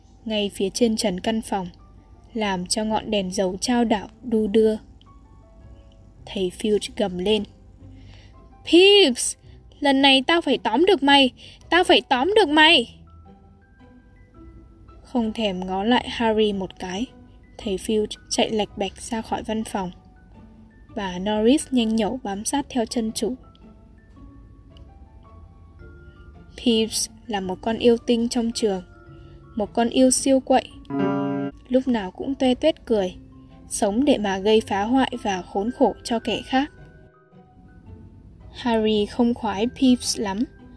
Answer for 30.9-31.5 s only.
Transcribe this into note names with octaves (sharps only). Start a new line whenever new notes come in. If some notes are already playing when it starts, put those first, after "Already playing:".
Already playing: C#3 B5
G3